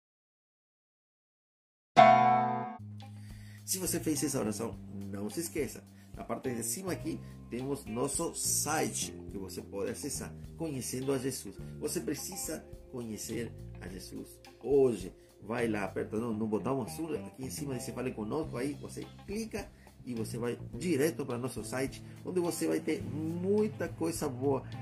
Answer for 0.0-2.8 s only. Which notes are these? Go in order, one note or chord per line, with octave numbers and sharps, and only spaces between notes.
B2 A3 F5 F#5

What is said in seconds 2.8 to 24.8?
Se você fez essa oração, não se esqueça. Na parte de cima aqui temos nosso site que você pode acessar, conhecendo a Jesus. Você precisa conhecer a Jesus hoje. Vai lá, aperta no, botão azul aqui em cima diz Fale Conosco. Aí você clica e você vai direto para nosso site, onde você vai ter muita coisa boa